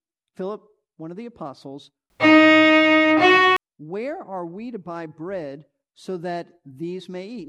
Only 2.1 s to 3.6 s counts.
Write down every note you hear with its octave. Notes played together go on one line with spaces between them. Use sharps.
D#4
F#4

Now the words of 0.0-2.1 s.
Philip, one of the apostles,